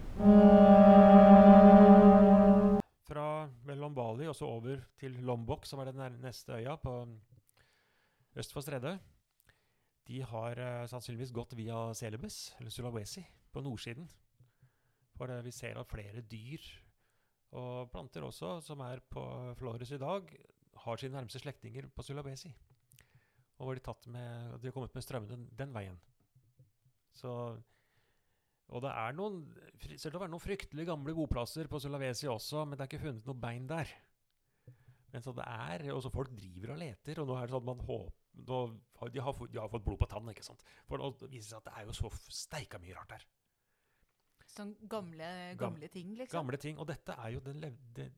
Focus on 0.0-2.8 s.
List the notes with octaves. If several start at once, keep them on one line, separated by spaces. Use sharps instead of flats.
G3 G#3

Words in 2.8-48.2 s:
fra mellom Bali og så over til Lombok, som er den neste øya på øst for Stredøy. de har eh, sannsynligvis gått via Celebes, eller Sulawesi, på nordsiden. For det, vi ser at flere dyr og planter også, som er på Flores i dag, har sine nærmeste slektninger på Sulawesi. Og var de, tatt med, de har kommet med strømmene den, veien. Så Og det er noen Selv om det er noen fryktelig gamle boplasser på Sulawesi også, men det er ikke funnet noe bein der. Men så det er, og så Folk driver og leter, og nå er det sånn at man håper de, har, de har fått blod på tann, ikke sant? For nå viser det seg at det er jo så steika mye rart der. Sånn gamle, gamle ting, liksom. Gamle ting. Og dette er jo Den, levde,